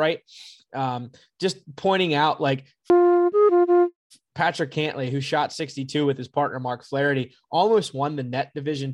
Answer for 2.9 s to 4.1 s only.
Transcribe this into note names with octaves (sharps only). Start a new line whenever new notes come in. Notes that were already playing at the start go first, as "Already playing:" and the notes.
Already playing: F4
G#4
F4
F4